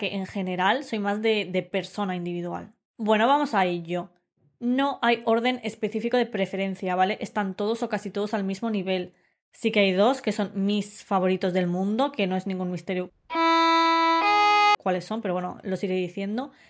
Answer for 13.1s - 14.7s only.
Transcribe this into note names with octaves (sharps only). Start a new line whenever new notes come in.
E4
G#4